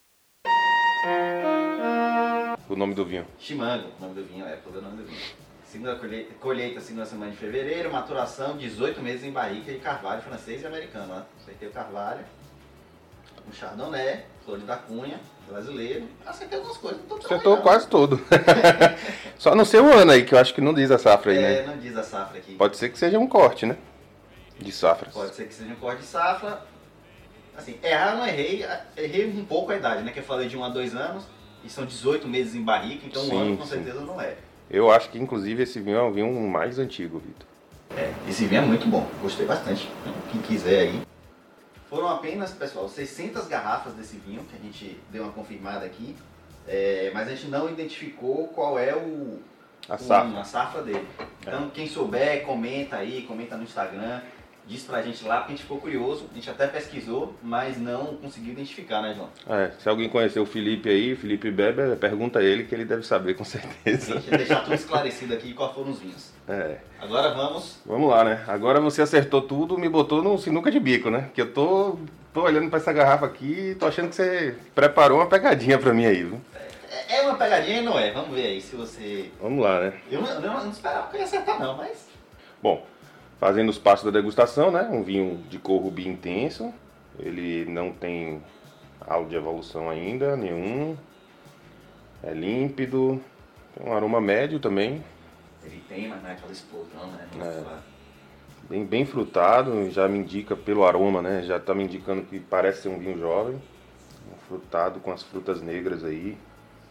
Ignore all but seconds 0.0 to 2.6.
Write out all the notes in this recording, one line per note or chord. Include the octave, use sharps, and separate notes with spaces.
A#5
F3
D#4
A#3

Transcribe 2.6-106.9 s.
O nome do vinho. Chimango, o nome do vinho, é, todo o nome do vinho. Segunda colheita, colheita, segunda semana de fevereiro, maturação, 18 meses em barrica de carvalho francês e americano. Né? Acertei o carvalho, um chardonnay, flor da cunha, brasileiro. Acertei algumas coisas, não tô Acertou quase tudo. Só não sei o ano aí, que eu acho que não diz a safra aí, é, né? É, não diz a safra aqui. Pode ser que seja um corte, né? De safra. Pode ser que seja um corte de safra. Assim, errar não errei, errei um pouco a idade, né? Que eu falei de 1 a 2 anos, e são 18 meses em barrica, então sim, um ano com sim. certeza não é. Eu acho que inclusive esse vinho é um vinho mais antigo, Vitor. É, esse vinho é muito bom, gostei bastante. Quem quiser aí. Foram apenas, pessoal, 600 garrafas desse vinho, que a gente deu uma confirmada aqui, é, mas a gente não identificou qual é o, a, safra. a safra dele. Então, quem souber, comenta aí, comenta no Instagram diz pra gente lá, porque a gente ficou curioso, a gente até pesquisou, mas não conseguiu identificar, né, João? É, se alguém conhecer o Felipe aí, Felipe Beber, pergunta a ele que ele deve saber com certeza. Deixa deixar tudo esclarecido aqui quais foram os vinhos. É. Agora vamos. Vamos lá, né? Agora você acertou tudo, me botou no sinuca de bico, né? Que eu tô, tô olhando pra essa garrafa aqui e tô achando que você preparou uma pegadinha pra mim aí, viu? É, é uma pegadinha e não é. Vamos ver aí se você. Vamos lá, né? Eu não, eu não esperava que eu ia acertar, não, mas. Bom, fazendo os passos da degustação, né? Um vinho de cor rubi intenso. Ele não tem algo de evolução ainda, nenhum. É límpido, tem um aroma médio também. Ele tem, mas não é aquela explosão, né? É. Bem, bem frutado, já me indica pelo aroma, né? Já tá me indicando que parece ser um vinho jovem. Um frutado com as frutas negras aí.